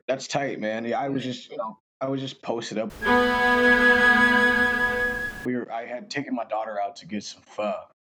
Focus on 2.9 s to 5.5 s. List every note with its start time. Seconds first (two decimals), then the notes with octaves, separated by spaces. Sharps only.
3.02 A3 B3 G#6